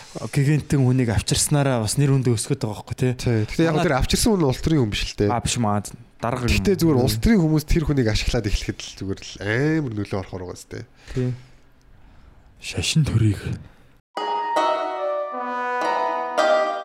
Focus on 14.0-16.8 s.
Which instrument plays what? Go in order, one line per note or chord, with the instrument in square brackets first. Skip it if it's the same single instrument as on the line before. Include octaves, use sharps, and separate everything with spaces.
[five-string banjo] G#4 [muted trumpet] A#5
[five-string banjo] F#4 D#5 E5
[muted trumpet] D5
B3
[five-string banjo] E3 A#5
G4 D#5 F5